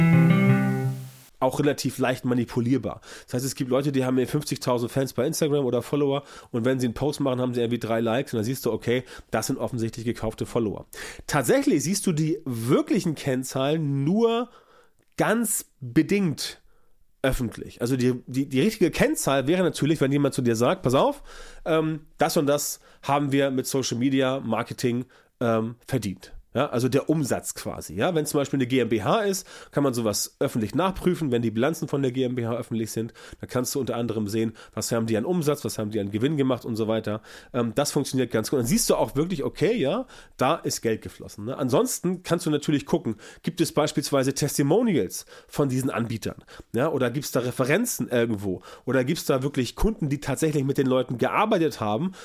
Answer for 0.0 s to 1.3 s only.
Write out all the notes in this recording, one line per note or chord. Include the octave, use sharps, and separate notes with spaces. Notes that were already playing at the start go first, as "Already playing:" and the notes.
Already playing: E3
C3
G3
C3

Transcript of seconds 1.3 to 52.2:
auch relativ leicht manipulierbar. Das heißt, es gibt Leute, die haben 50.000 Fans bei Instagram oder Follower und wenn sie einen Post machen, haben sie irgendwie drei Likes und dann siehst du, okay, das sind offensichtlich gekaufte Follower. Tatsächlich siehst du die wirklichen Kennzahlen nur ganz bedingt öffentlich. Also die, die, die richtige Kennzahl wäre natürlich, wenn jemand zu dir sagt, pass auf, ähm, das und das haben wir mit Social Media Marketing ähm, verdient. Ja, also der Umsatz quasi. Ja, wenn zum Beispiel eine GmbH ist, kann man sowas öffentlich nachprüfen. Wenn die Bilanzen von der GmbH öffentlich sind, dann kannst du unter anderem sehen, was haben die an Umsatz, was haben die an Gewinn gemacht und so weiter. Ähm, das funktioniert ganz gut. Dann siehst du auch wirklich, okay, ja, da ist Geld geflossen. Ne? Ansonsten kannst du natürlich gucken, gibt es beispielsweise Testimonials von diesen Anbietern? Ja, oder gibt es da Referenzen irgendwo? Oder gibt es da wirklich Kunden, die tatsächlich mit den Leuten gearbeitet haben?